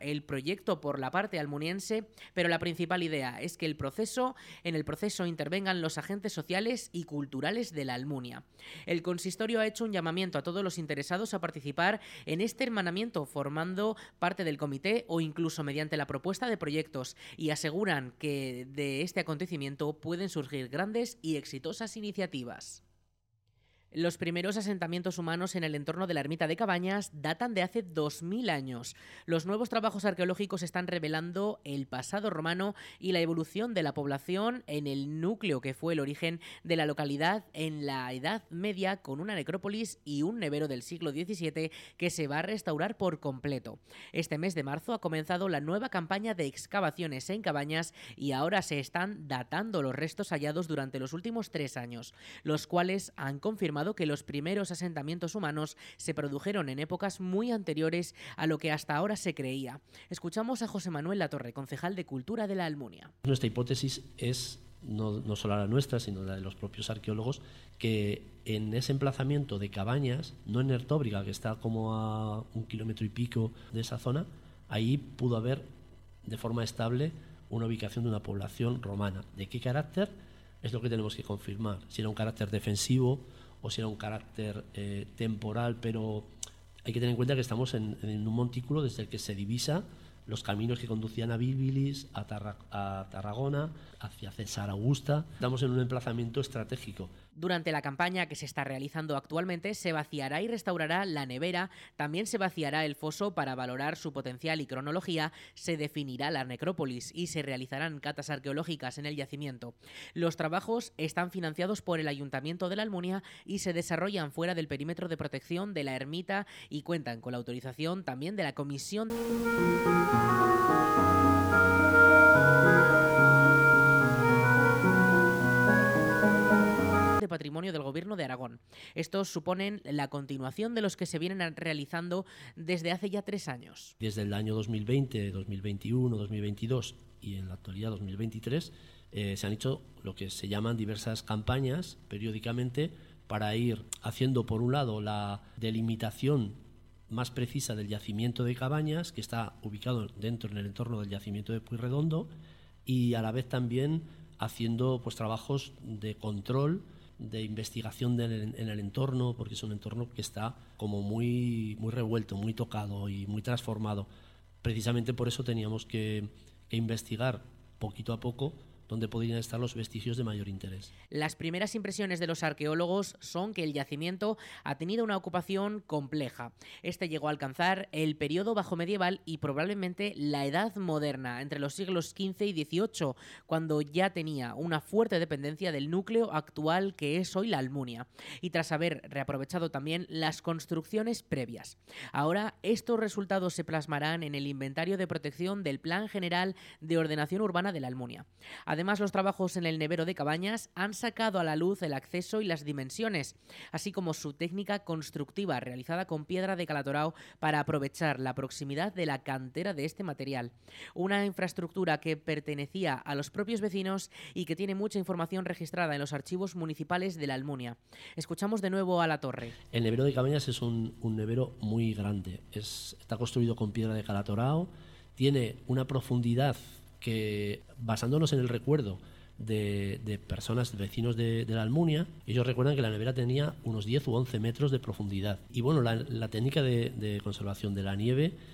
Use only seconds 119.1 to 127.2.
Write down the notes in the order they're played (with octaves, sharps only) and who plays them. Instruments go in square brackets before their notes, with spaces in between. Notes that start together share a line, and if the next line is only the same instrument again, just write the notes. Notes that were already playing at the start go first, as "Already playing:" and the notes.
Already playing: [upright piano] A#3
A#3
[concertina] A#4
[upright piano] F3
[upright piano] F3 [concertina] G#4
[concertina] G#4
[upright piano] A#2
[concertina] F#4
[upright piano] F4
[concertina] F#4
[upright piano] D#3 [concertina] G#4
[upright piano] F#2
F#2
[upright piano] F#2 [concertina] A#4
[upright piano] D#4
[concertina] A#4
[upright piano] D#4
[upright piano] C#3 [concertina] B4
[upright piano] F3 [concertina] G#4
[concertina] A#4
[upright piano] D#4
C#3
D#4
C#3
[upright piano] B2 [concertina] G#4
[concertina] A#4
[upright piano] B2
[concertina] B4
[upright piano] C#4
[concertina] A#4
A#4
[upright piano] F#3 [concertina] B4
[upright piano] F4
B2
[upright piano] G#3 [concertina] C#5
[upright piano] D#3
[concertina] B4
[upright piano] G#3
[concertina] B4
[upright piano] G#3 [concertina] A#4
[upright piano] F#2
[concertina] A#4
G#4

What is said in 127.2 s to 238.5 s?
de Patrimonio del Gobierno de Estos suponen la continuación de los que se vienen realizando desde hace ya tres años. Desde el año 2020 2021, 2022 y en la actualidad 2023 eh, se han hecho lo que se llaman diversas campañas periódicamente para ir haciendo por un lado la delimitación más precisa del yacimiento de Cabañas, que está ubicado dentro en el entorno del yacimiento de Puyredondo, y a la vez también haciendo pues trabajos de control de investigación en el entorno, porque es un entorno que está como muy, muy revuelto, muy tocado y muy transformado. Precisamente por eso teníamos que, que investigar poquito a poco donde podrían estar los vestigios de mayor interés. Las primeras impresiones de los arqueólogos son que el yacimiento ha tenido una ocupación compleja. Este llegó a alcanzar el periodo bajo medieval y probablemente la edad moderna, entre los siglos XV y XVIII, cuando ya tenía una fuerte dependencia del núcleo actual que es hoy la Almunia, y tras haber reaprovechado también las construcciones previas. Ahora estos resultados se plasmarán en el inventario de protección del Plan General de Ordenación Urbana de la Almunia. Los trabajos en el nevero de Cabañas han sacado a la luz el acceso y las dimensiones, así como su técnica constructiva realizada con piedra de Calatorao para aprovechar la proximidad de la cantera de este material. Una infraestructura que pertenecía a los propios vecinos y que tiene mucha información registrada en los archivos municipales de la Almunia. Escuchamos de nuevo a la torre. El nevero de Cabañas es un, nevero muy grande. está construido con piedra de Calatorao, tiene una profundidad que basándonos en el recuerdo de, personas, vecinos de, la Almunia, ellos recuerdan que la nevera tenía unos 10 u 11 metros de profundidad. Y bueno, la, técnica de, conservación de la nieve